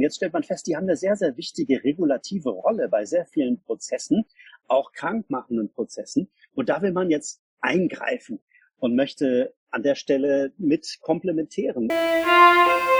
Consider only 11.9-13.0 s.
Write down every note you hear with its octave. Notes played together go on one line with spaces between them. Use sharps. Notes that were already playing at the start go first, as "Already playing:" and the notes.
Already playing: E4
F4
C5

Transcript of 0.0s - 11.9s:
jetzt stellt man fest, die haben eine sehr, sehr wichtige regulative Rolle bei sehr vielen Prozessen, auch krankmachenden Prozessen. Und da will man jetzt eingreifen und möchte an der Stelle mit komplementären